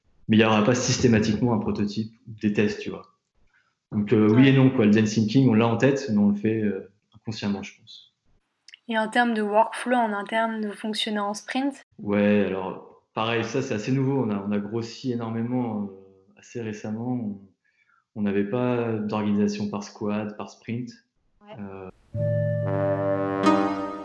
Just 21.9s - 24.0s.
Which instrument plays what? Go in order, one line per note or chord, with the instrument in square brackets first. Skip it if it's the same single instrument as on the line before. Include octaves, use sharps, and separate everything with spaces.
[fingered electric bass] A2 D#3 [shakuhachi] D5
[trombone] G2
[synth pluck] G3 D#4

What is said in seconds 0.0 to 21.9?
mais il n'y aura pas systématiquement un prototype ou des tests, tu vois. Donc euh, oui et non, quoi. Le design thinking, on l'a en tête, mais on le fait inconsciemment, je pense. Et en termes de workflow, en interne de fonctionner en sprint? Ouais, alors pareil, ça c'est assez nouveau. On a, on a grossi énormément assez récemment. On n'avait pas d'organisation par squad, par sprint.